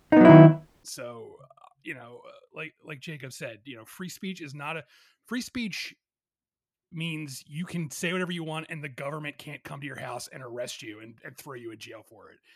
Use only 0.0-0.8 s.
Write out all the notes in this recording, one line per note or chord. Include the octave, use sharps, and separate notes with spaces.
D#3 F#3 B3 D#4 E4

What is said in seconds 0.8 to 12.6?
So, uh, you know, uh, like like Jacob said, you know, free speech is not a free speech means you can say whatever you want and the government can't come to your house and arrest you and, and throw you in jail for it.